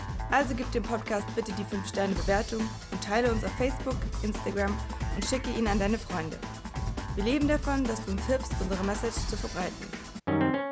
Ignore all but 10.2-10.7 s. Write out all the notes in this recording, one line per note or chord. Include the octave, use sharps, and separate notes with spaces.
F#2 D#3 G3 C#4
C4
C#4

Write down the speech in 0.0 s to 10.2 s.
Also gib dem Podcast bitte die 5-Sterne-Bewertung und teile uns auf Facebook, Instagram und schicke ihn an deine Freunde. Wir leben davon, dass du uns hilfst, unsere Message zu verbreiten.